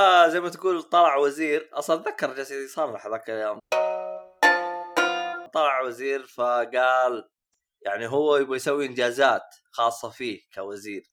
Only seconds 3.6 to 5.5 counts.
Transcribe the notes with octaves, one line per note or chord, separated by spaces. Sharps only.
F#3 D#5
F3 F4 A5
F3 B3 F4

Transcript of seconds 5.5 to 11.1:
طلع وزير فقال يعني هو يبغى يسوي إنجازات خاصة فيه كوزير.